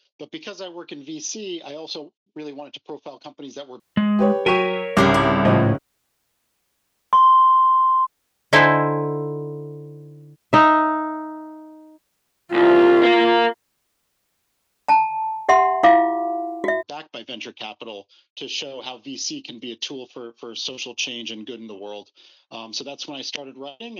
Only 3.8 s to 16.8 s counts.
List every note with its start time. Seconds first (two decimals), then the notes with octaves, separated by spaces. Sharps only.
3.97 G#3
4.19 G4 B4 C#5
4.46 F#3 A#4 C#5 G5 C#6 B6 D#7
4.97 C2 G#2 C#3 G4 G#4 D6
5.14 E4
5.45 C#2 A2 F3 D#5
7.13 C6
8.53 D3 D#4 E4 A4 C5 G#5
10.53 D#4 E5
12.54 C2 F4
13.02 A#4 F5
14.88 A5 A#5
15.49 G4 E5 F#5 C6
15.83 E4 F4 F5 D6
16.64 F#4 E5